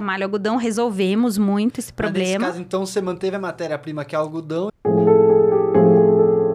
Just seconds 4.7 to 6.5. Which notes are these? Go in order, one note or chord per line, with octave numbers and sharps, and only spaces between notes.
A2 F3 A3 C4 G#4
G#4
A4
G#4
G4
A2 F3 A3 C4 G#4
G#4
A4